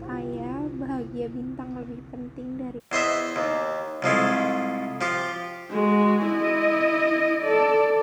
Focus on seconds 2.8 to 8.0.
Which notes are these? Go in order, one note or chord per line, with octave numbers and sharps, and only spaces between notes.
E2 C5 D#5 E5
D#2
C2 F3 G#3 A3
F3 G4
G#3 F#4
E4 D#5
A4 D5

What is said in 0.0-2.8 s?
ayah bahagia bintang lebih penting dari